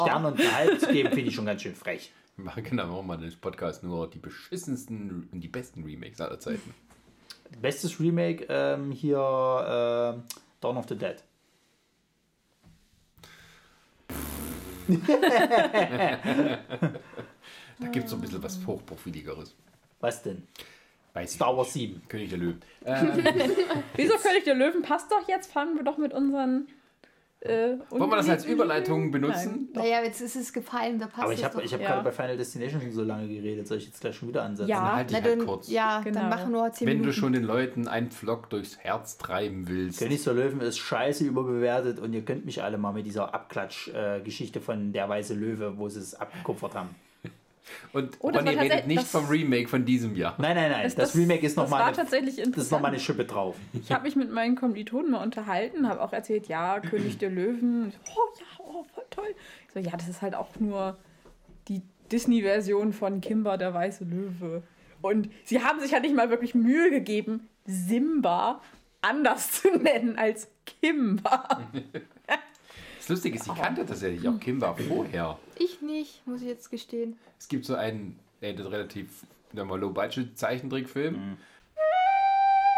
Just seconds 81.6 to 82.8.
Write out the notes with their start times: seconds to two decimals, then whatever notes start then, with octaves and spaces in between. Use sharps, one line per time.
81.78 D#5
81.92 F#5
82.06 G5